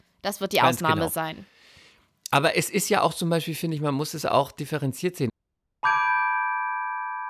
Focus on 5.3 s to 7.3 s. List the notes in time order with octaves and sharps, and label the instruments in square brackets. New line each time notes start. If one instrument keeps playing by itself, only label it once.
[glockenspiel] A5 B5 D6 G6 G#6 D7